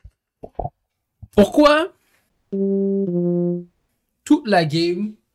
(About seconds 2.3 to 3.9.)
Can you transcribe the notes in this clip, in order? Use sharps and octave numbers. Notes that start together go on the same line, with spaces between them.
G3
F3